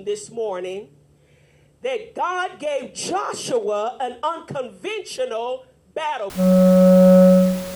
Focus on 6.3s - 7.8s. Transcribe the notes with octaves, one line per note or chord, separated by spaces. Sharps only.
F#3